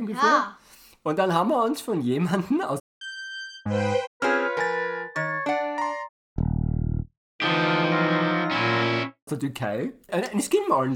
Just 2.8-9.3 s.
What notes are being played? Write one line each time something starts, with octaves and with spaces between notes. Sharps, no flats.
G6
G#2 B4 C5 G5
C4 C#4 F4 G#4 B4 C#5 F6
F3 A#4 G#5 A6
D#3 C#5 A6
D4 D5 F#5
A#5 C6
D#1
D3 E3 F3 D#4 G4 A5 D#6
F#3 F4 A#6
A#2 C#4 E4